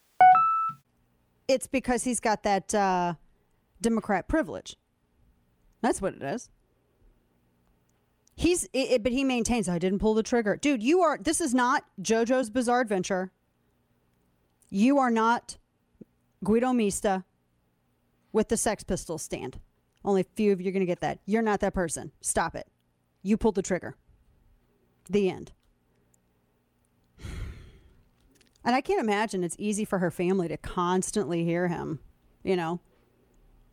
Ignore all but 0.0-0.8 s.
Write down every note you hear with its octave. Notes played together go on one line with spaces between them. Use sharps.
F#5
E6